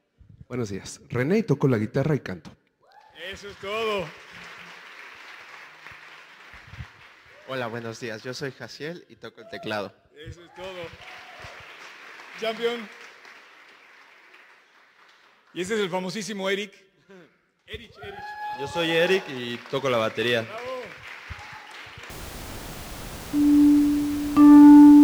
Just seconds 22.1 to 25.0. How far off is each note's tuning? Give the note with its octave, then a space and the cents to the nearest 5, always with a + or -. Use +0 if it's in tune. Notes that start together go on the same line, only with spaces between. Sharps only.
D4 -10
D4 -5